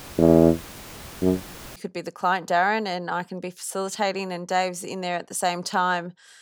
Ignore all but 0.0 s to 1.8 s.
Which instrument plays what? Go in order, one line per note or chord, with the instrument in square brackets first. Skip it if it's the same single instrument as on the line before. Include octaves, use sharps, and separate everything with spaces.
[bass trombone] E2
F#2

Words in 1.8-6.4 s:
could be the client, Darren, and I can be facilitating, and Dave's in there at the same time,